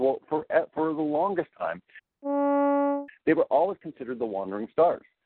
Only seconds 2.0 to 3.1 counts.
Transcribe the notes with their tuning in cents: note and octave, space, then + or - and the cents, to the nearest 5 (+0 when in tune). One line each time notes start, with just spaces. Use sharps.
C#4 +35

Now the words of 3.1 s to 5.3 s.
they were always considered the wandering stars.